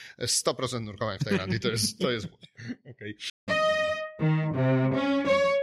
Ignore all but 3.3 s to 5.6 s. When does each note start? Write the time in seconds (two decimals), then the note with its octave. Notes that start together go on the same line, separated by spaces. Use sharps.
3.48 D#5
4.20 D#3
4.53 C3
4.94 C#4
5.27 C#5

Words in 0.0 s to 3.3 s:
100% nurkowań w Tajlandii to jest, to jest Łódź. Okej. Okay.